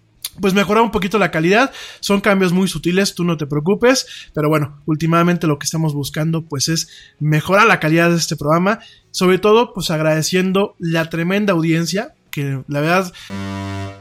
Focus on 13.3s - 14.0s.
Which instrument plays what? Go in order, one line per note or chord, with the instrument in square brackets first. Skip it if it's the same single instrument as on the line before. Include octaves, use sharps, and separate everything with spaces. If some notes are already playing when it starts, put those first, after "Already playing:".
Already playing: [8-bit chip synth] G2